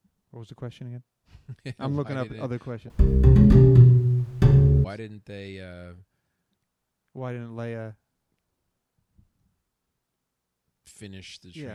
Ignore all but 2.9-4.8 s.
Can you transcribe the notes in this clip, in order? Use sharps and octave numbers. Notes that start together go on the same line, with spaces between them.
C2
C3
C#2
C3 C#4
B2
D2 C#3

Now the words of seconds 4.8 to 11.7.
Why didn't they? Uh, Why didn't Leia? finish the Yeah.